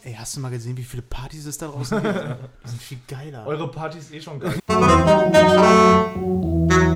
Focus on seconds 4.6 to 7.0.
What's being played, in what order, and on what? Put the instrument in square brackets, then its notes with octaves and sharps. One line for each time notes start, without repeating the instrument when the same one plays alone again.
[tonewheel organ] F#2 F#3 [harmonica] A3
[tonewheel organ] D#3 [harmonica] B3
[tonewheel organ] E2 E3 [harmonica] C4
[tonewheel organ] G3 [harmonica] D#4
[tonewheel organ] F#3
E3
[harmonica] D#4
[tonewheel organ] F#2 F#3
[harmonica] D#4
G3
A3
[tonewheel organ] F#2 F#3
E2 E3
[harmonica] F#3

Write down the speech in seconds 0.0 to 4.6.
Ey, hast du mal gesehen, wie viele Partys es da draußen gibt? Die sind viel geiler. Eure Party ist eh schon geil.